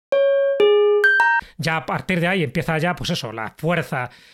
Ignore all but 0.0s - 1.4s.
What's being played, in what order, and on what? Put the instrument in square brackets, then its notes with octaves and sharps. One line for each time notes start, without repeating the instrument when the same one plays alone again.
[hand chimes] C#5
G#4
G6
A#5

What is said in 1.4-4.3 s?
ya a partir de ahí empieza ya, pues eso, la fuerza